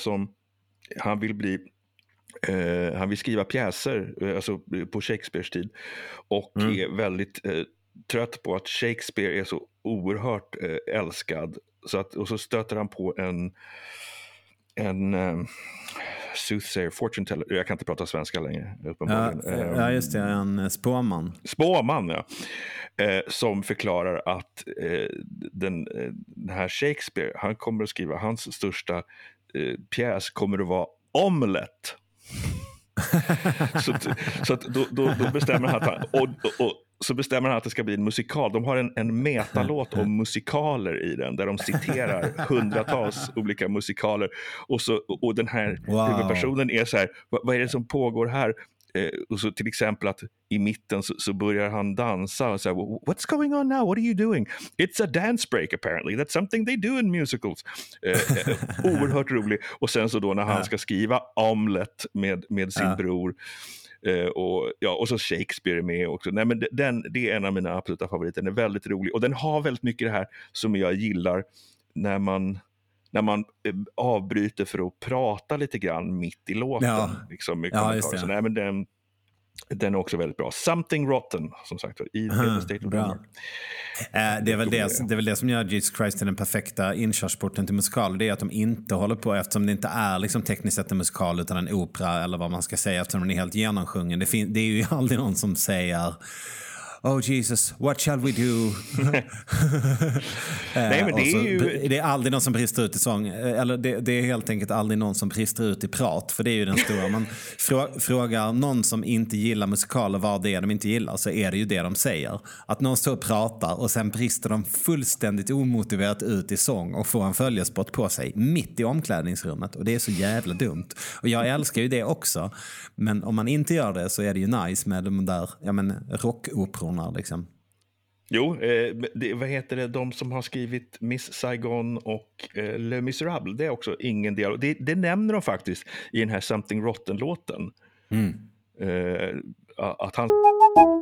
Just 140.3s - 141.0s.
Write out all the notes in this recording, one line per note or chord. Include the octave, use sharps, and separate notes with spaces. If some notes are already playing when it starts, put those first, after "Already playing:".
Already playing: G#4
G#5
A5
E4 G#5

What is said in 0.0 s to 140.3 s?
som han vill bli eh, han vill skriva pjäser eh, alltså på Shakespeares tid och är väldigt eh, trött på att Shakespeare är så oerhört eh, älskad. Så att, och så stöter han på en, en eh, soothsayer, fortune teller. Jag kan inte prata svenska längre Ja, uppenbarligen. Eh, ja, just det. En eh, spåman. spåman, ja. Eh, som förklarar att eh, den, eh, den här Shakespeare, han kommer att skriva, hans största eh, pjäs kommer att vara Omelette. så att, så då, då, då bestämmer han att han, och, och, och, så bestämmer han att det ska bli en musikal. De har en, en metalåt om musikaler i den, där de citerar hundratals olika musikaler. Och, så, och den här Wow. huvudpersonen är så här, vad, vad är det som pågår här? Eh, och så till exempel att i mitten så, så börjar han dansa och så här, What's going on now? What are you doing? It's a dance break apparently. That's something they do in musicals. Eh, eh, oerhört rolig. Och sen så då när han ska skriva Omelette med, med sin Ja. bror Eh, och, ja, och så Shakespeare är med också. Nej, men den, det är en av mina absoluta favoriter. Den är väldigt rolig och den har väldigt mycket det här som jag gillar när man, när man eh, avbryter för att prata lite grann mitt i låten. Ja. Liksom, Ja, just det. Så, nej, men den, den är också väldigt bra. Something Rotten, som sagt, i State of. Denmark. Eh, det, är väl det, det är väl det som gör Jesus Christ till den perfekta inkörsporten till musikal. Det är att de inte håller på, eftersom det inte är liksom tekniskt sett en musikal utan en opera eller vad man ska säga, eftersom den är helt genomsjungen. Det, det är ju aldrig någon som säger Oh Jesus, what shall we do? Nej, men det så är ju... det är aldrig någon som brister ut i sång. Eh, Eller det, det är helt enkelt aldrig någon som brister ut i prat. För det är ju den stora. Man frå, frågar någon som inte gillar musikaler vad det är de inte gillar så är det ju det de säger. Att någon står och pratar och sen brister de fullständigt omotiverat ut i sång och får en följespott på sig mitt i omklädningsrummet. Och det är så jävla dumt. Och jag älskar ju det också. Men om man inte gör det så är det ju nice med de där ja, men, rockoperorna liksom. Jo, eh, det, vad heter det, de som har skrivit Miss Saigon och eh, Le Miserable, det är också ingen dialog. Det, det nämner de faktiskt i den här Something Rotten-låten. Mm. Eh, att han